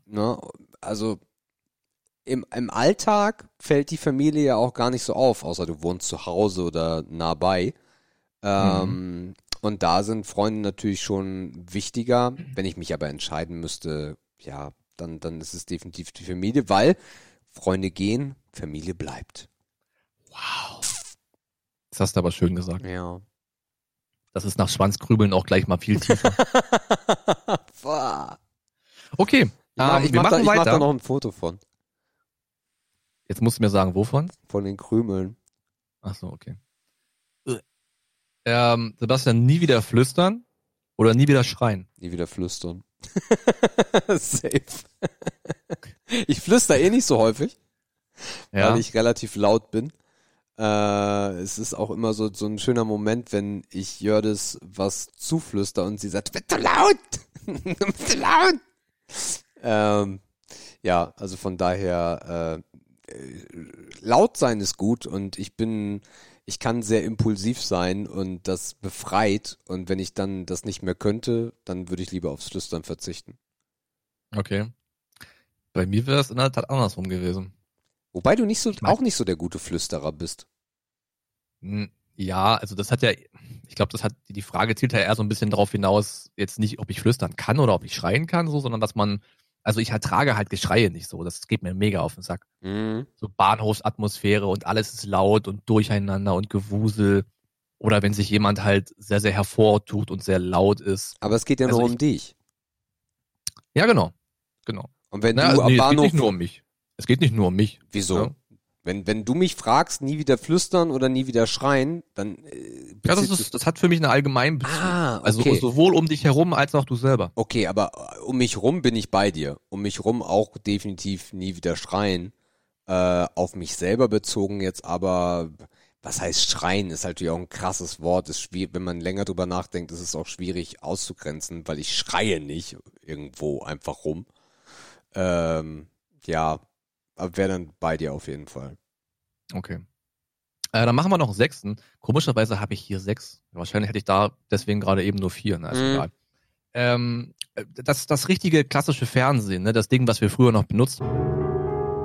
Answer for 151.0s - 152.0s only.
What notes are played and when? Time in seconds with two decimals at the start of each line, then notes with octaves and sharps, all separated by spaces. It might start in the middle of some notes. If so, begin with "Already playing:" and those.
Already playing: E1 D2 D3 G4
151.15 F#4
151.31 F#4
151.41 G4
151.67 G#4